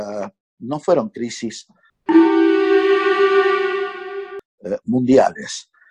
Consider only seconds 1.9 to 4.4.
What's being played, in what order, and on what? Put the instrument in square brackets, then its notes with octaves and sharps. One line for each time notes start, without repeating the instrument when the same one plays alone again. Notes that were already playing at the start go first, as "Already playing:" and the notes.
[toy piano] E4 [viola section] F#4 G4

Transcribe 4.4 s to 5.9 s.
eh, mundiales,